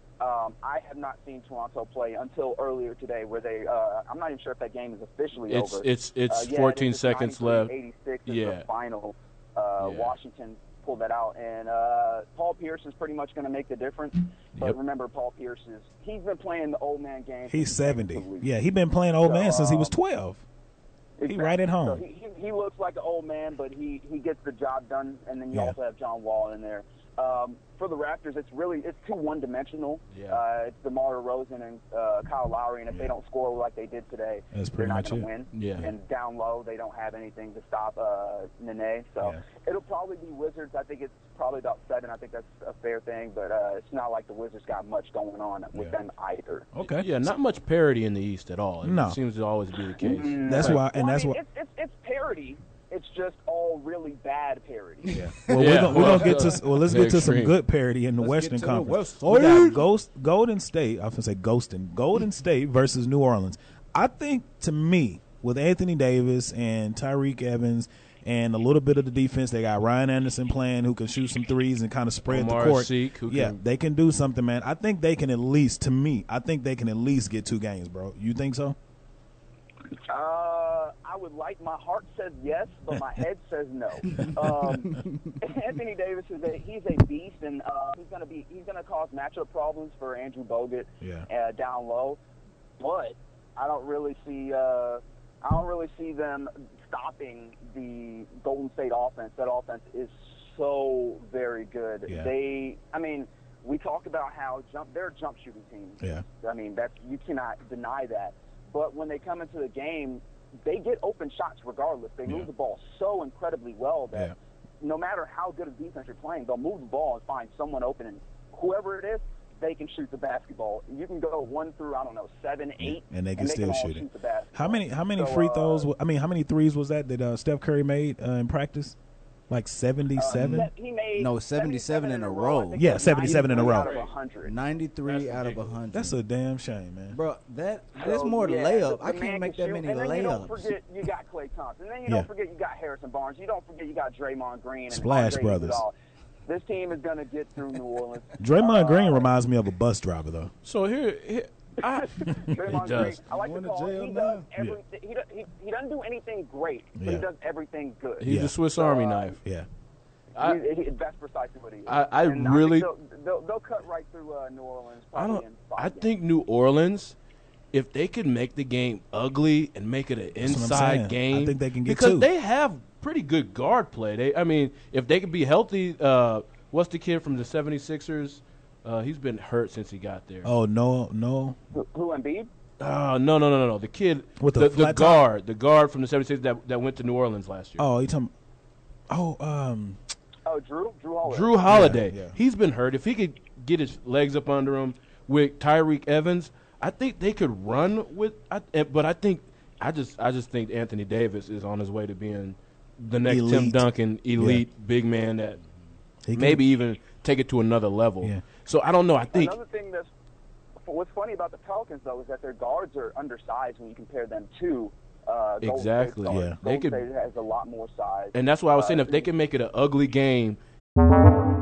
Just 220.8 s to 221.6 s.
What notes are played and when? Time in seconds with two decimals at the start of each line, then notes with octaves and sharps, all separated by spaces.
220.96 E2
221.10 F2
221.23 G2